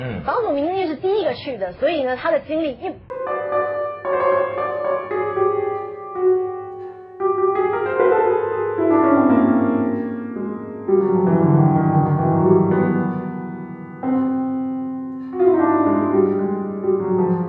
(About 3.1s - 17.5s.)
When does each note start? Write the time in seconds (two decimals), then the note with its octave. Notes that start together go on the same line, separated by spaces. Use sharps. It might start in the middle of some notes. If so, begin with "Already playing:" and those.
Already playing: B4 C5
3.27 D5
3.52 D5
4.05 C#5
4.13 C5
4.20 C#5
4.32 C#5
4.58 D5
4.85 C#5
5.11 G#4
5.36 G4
6.15 F#4
7.20 G4
7.38 G4
7.55 G#4
7.73 A#4
7.86 C5
8.00 B4
8.12 A4
8.26 G#4
8.52 G#4
8.78 E4
8.91 D4
9.03 C#4
9.17 C4
9.30 A#3
10.36 G#3
10.88 G3
11.01 F#3
11.14 F3
11.27 E3
11.41 D3
11.58 D#3
11.75 D#3
11.93 D#3
12.06 D#3
12.19 E3
12.32 F#3
12.45 G3
12.71 B3
14.03 C4
15.33 F#4
15.40 F4
15.46 E4
15.54 D#4
15.60 D4
15.86 G#3
16.13 G3
16.39 G#3
16.83 G3
17.00 F#3
17.18 F3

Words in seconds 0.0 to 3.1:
嗯。房祖名因为是第一个去的，所以呢，他的经历因。